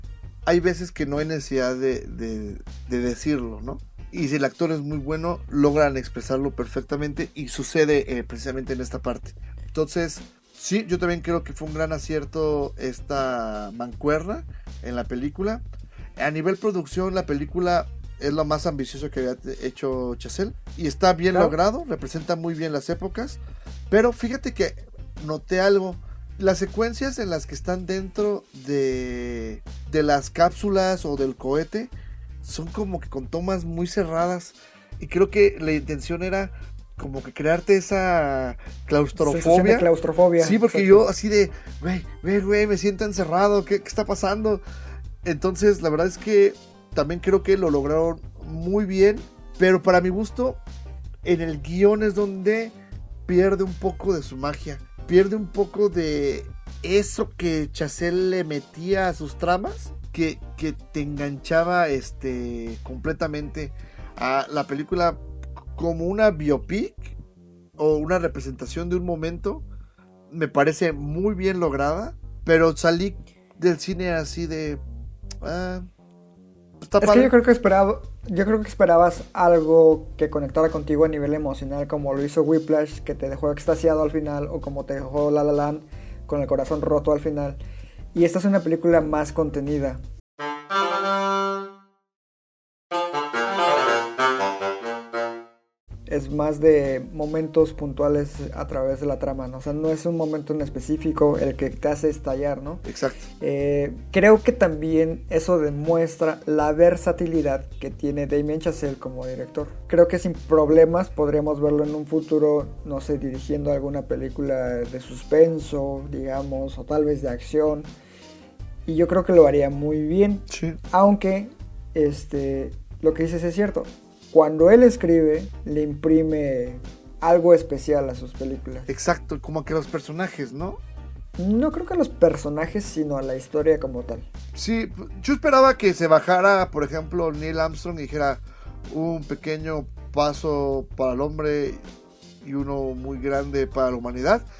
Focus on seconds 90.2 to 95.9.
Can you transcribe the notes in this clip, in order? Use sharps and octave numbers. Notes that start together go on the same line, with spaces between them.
D3
G3
F3
G3
G3
F3
D3
A#2
G3
F3
D3
C3
A#2
C3
G2
G2
A#2
A#2